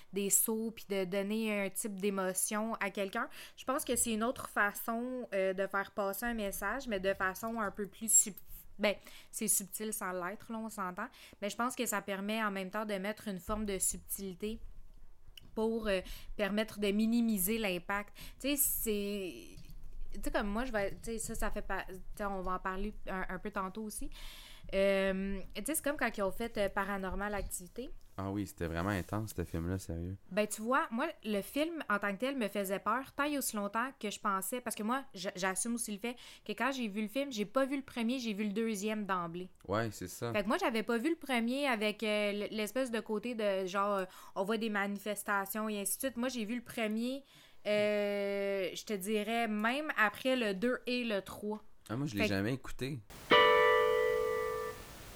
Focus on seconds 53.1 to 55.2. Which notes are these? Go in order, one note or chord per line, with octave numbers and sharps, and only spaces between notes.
A4 B4 D5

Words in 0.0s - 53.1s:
des sauts puis de donner un type d'émotion à quelqu'un. Je pense que c'est une autre façon euh, de faire passer un message, mais de façon un peu plus subtile. Ben, c'est subtil sans l'être, là, on s'entend. Mais je pense que ça permet en même temps de mettre une forme de subtilité pour euh, permettre de minimiser l'impact. Tu sais, c'est. Tu sais, comme moi, je vais. Tu sais, ça, ça fait pas. Tu sais, on va en parler un, un peu tantôt aussi. Euh, tu sais, c'est comme quand ils ont fait euh, Paranormal Activité. Ah oui, c'était vraiment intense, ce film-là, sérieux. Ben, tu vois, moi, le film en tant que tel me faisait peur tant et aussi longtemps que je pensais. Parce que moi, j'assume aussi le fait que quand j'ai vu le film, j'ai pas vu le premier, j'ai vu le deuxième d'emblée. Ouais, c'est ça. Fait que moi, j'avais pas vu le premier avec euh, l'espèce de côté de genre, on voit des manifestations et ainsi de suite. Moi, j'ai vu le premier, euh, je te dirais, même après le 2 et le 3. Ah, moi, je l'ai jamais écouté.